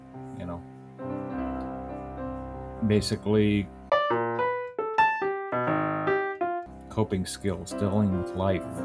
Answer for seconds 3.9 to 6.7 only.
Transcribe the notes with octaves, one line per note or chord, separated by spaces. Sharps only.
D5
A#2
B4
A4
A5
G4
B2
G#1
G4
F4